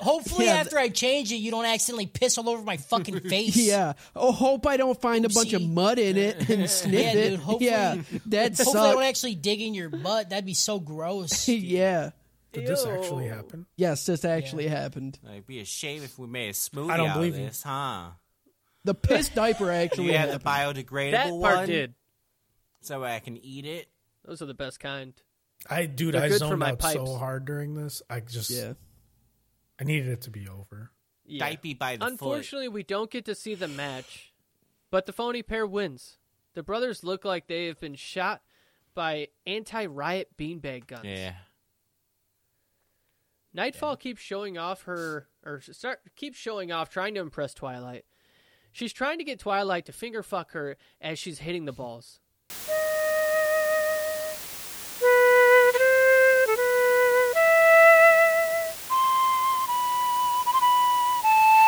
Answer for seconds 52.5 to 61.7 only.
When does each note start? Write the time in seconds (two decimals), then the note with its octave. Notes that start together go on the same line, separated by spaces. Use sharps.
52.68 D#5
55.01 B4
55.74 B4
55.79 C5
56.47 A4
56.57 B4
57.34 E5
58.90 C6
59.68 B5
60.46 B5
60.53 C6
60.61 B5
61.23 A5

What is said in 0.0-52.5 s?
Hopefully, Yeah, after I change it, you don't accidentally piss all over my fucking face. yeah. Oh, hope I don't find a bunch of Oopsie. mud in it and sniff Yeah, it. dude, hopefully- yeah, that Hopefully, I don't sucks. actually dig in your butt. That'd be so gross. yeah. Did this actually happen? Yes, this actually happened. like, it'd be a shame if we made a smoothie I don't out believe of you. this, huh? The piss diaper actually you have the happened. biodegradable That part one? did. So I can eat it? Those are the best kind. I dude, They're I good for zoned my out so hard during this. I just yeah. I needed it to be over. Yeah. Dipey by the foot. Unfortunately, we don't get to see the match, but the phony pair wins. The brothers look like they have been shot by anti-riot beanbag guns. Yeah. Nightfall keeps showing off her, or start keeps showing off, trying to impress Twilight. She's trying to get Twilight to finger fuck her as she's hitting the balls.